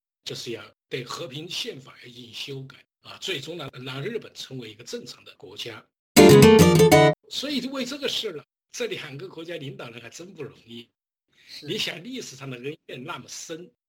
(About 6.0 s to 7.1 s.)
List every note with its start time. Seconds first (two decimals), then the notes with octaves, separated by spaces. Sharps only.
6.16 F#3 G3 A3 D4 F4
6.29 C#3 G#3 B3
6.42 A3 A#3
6.59 F3 A#4 C5 D5
6.75 F3 A4
6.92 D3 E4 D#5 F#5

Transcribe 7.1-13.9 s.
所以为这个事儿呢，这两个国家领导人还真不容易。你想历史上的恩怨那么深，